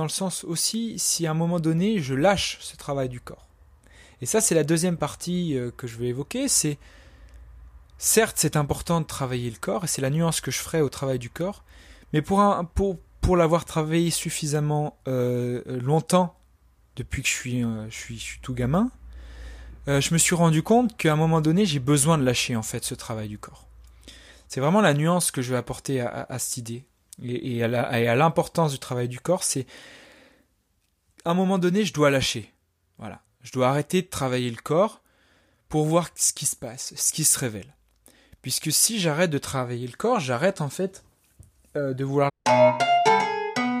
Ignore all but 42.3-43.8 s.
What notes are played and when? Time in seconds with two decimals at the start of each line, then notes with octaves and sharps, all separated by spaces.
42.46 B2 D#4
42.80 F5
43.06 G3 A4
43.20 G#4
43.56 B3